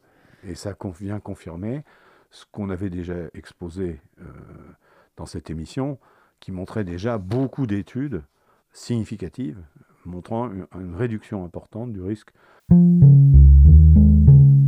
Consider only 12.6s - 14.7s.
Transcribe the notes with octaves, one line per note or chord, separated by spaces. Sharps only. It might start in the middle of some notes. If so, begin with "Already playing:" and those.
F3
C#3
C#2
D#2
G#3
C#3